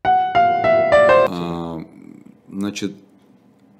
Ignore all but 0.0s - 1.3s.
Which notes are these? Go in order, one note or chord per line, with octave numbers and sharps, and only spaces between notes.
F#5
F5
E5
D5
C5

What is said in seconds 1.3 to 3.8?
А, значит,